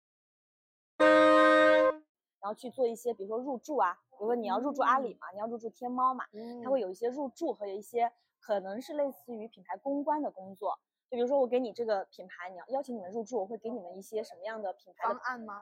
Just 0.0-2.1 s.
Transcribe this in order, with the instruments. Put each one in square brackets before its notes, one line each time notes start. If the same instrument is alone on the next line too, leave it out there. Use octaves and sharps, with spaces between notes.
[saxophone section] D#4 [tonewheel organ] C5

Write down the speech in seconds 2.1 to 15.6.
然后去做一些，比如说入驻啊，比如说你要入驻阿里嘛，你要入驻天猫嘛，嗯它会有一些入驻和有一些可能是类似于品牌公关的工作。就比如说我给你这个品牌，你要邀请你们入驻，我会给你们一些什么样的品牌的方案吗？